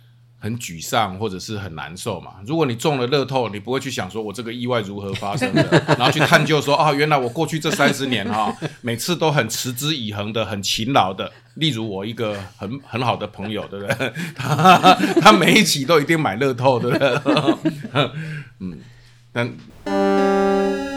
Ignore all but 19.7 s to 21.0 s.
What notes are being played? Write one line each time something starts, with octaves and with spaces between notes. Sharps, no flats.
G3 D4 D5
C#4 C#5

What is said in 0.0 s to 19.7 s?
很沮丧或者是很难受嘛。如果你中了乐透，你不会去想说我这个意外如何发生的，然后去探究说啊，原来我过去这三十年哈、每次都很持之以恒的、很勤劳的。例如我一个很很好的朋友，对不对？他他每一期都一定买乐透，对不对？嗯，但